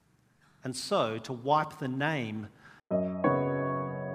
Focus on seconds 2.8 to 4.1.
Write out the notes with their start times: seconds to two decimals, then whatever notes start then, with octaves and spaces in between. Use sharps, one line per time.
2.91 F#2 D#5
3.24 C#3 B3 C#5